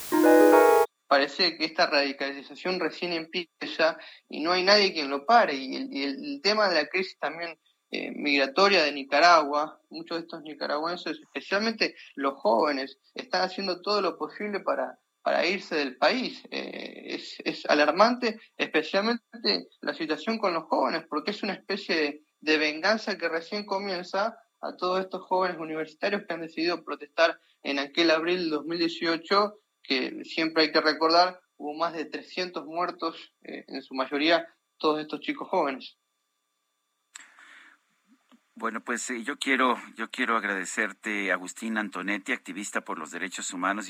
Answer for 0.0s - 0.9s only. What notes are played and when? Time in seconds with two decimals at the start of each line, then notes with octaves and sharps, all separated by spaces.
0.12 D#4 F4
0.24 B4 D5 D#5 G#5
0.40 G#4
0.52 G#4 A#4 E5 G#5 A#5 C#6
0.69 A4